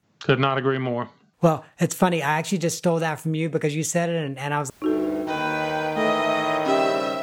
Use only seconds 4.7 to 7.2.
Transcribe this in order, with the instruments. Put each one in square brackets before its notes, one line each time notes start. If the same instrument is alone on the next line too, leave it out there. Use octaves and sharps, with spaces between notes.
[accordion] D2 G2 [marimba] D#4 F#4 A4
[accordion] D#2 G5 [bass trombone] D#3 [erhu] B4
[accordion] A2 E3 E4 [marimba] A3 A4 [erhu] D#5
[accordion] C#3 G3 C4 [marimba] C#4 G4 G5 [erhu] E5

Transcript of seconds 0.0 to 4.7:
Could not agree more. Well, it's funny. I actually just stole that from you because you said it, and, and I was